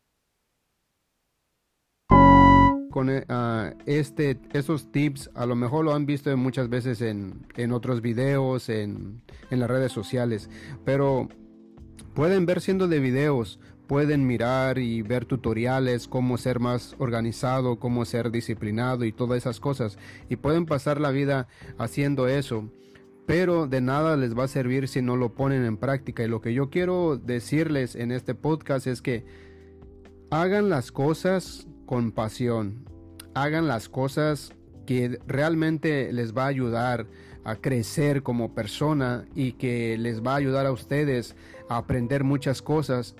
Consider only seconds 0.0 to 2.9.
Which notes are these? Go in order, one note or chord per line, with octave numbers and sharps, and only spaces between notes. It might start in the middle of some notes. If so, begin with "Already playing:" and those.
F#1 C#4 B5